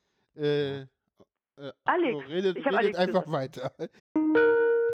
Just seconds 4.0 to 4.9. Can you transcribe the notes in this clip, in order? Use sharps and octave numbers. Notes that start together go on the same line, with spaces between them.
D#4
A#4 F#6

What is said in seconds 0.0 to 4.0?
Äh, äh, Alex. So, redet, ich redet Alex einfach gesagt. weiter.